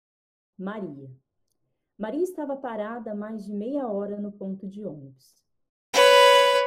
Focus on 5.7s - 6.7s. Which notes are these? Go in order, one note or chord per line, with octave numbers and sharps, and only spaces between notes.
B4 C#5